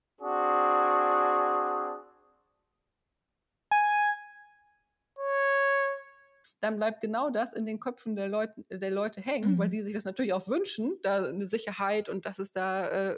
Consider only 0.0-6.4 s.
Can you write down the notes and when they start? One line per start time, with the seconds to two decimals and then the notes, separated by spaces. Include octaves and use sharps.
0.21 C4 D4 F#4 G#4
3.71 G#5
5.19 C#5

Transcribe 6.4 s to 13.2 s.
dann bleibt genau das in den Köpfen der Leute, der Leute hängen, mhm. weil die sich das natürlich auch wünschen, da eine Sicherheit und dass es da äh,